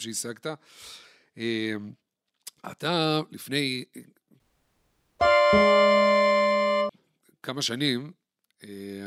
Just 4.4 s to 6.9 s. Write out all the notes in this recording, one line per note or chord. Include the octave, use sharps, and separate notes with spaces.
D5 F5 C6
G#3